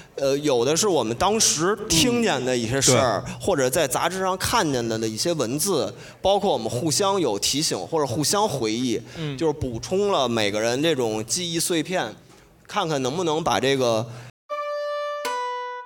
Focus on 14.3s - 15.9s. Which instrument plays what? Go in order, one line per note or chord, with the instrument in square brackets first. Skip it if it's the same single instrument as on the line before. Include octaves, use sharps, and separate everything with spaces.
[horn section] D5
[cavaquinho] B4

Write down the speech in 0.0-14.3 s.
呃，有的是我们当时听见的一些事儿，或者在杂志上看见的的一些文字，包括我们互相有提醒或者互相回忆，嗯就是补充了每个人这种记忆碎片，看看能不能把这个